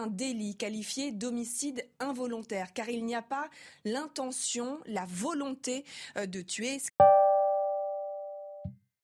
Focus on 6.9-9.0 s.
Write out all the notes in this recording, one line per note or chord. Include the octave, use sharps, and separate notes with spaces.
D5 G5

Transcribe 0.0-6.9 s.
un délit qualifié d'homicide involontaire, car il n'y a pas l'intention, la volonté euh, de tuer, ce